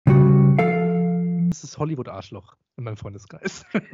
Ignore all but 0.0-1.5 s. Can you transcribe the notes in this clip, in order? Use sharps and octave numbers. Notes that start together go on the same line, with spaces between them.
C#3 G3 F#4
F3 A4 F5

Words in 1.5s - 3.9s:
ist das Hollywood-Arschloch in meinem Freundeskreis.